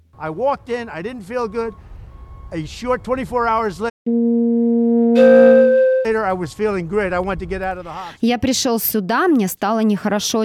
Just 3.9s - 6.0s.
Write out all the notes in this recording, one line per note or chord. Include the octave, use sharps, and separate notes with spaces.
A#3
C5